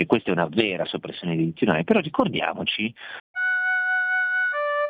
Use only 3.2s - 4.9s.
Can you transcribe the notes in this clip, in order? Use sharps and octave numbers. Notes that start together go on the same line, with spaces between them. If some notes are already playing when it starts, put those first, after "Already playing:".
F#5
D5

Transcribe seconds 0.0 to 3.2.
questa è una vera soppressione dei diritti umani, però ricordiamoci